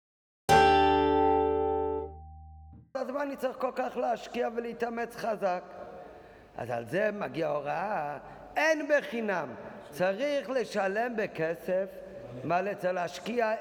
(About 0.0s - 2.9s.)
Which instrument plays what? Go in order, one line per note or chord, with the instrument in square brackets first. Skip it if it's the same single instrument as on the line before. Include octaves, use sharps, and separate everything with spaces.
[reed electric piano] D#2 G5 [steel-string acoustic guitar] D4 G4 A4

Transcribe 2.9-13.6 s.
אז מה אני צריך כל כך להשקיע ולהתאמץ חזק? אז על זה מגיעה הוראה, אין בחינם, צריך לשלם בכסף מלא, צריך להשקיע